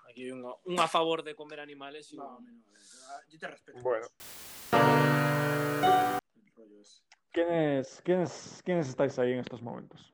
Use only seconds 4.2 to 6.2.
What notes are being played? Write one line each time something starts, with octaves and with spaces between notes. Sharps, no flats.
B2 D3 A#3 D4
G4 F#5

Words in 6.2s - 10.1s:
El rollo es. ¿Quiénes, quiénes, ¿Quiénes estáis ahí en estos momentos?